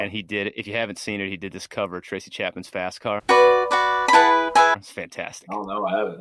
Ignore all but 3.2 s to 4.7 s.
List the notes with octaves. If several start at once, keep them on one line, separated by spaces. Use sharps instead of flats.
F#4 B4 D5
F#4 B4 D5
B5
E4 G#4 B4 F#5 A5
E4 G#4 B4 E5 G#5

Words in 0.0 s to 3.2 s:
and he did. If you haven't seen it, he did this cover of Tracy Chapman's Fast Car.